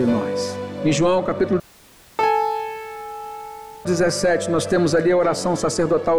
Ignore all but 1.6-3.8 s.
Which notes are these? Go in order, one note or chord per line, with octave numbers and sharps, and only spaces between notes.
A4 G#5